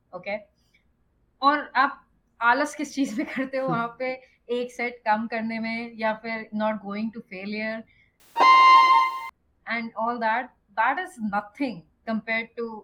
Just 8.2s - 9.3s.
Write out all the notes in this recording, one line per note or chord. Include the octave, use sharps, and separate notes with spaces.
A#5 C6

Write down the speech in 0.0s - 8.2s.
okay और आप आलस किस चीज में करते हो वहां पे एक सेट कम करने में या फिर not going to failure